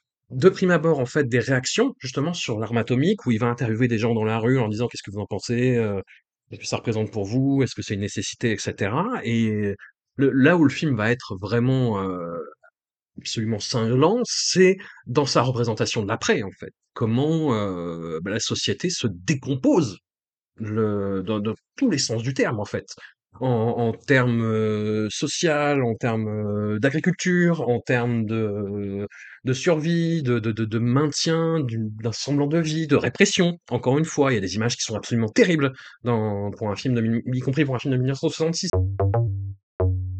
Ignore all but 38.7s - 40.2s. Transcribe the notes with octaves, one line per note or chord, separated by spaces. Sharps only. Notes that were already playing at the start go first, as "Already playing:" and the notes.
F#2
G2
G2
A#2
G2
F#2